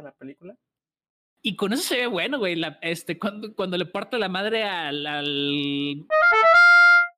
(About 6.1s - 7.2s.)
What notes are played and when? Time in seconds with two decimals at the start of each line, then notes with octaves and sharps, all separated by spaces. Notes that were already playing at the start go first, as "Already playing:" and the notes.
6.12 D#5
6.22 F5
6.33 A4
6.43 E5
6.54 F5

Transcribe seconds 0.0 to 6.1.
la película. Y con eso se ve bueno, güey. la- este, cuando, cuando le parte la madre al, al,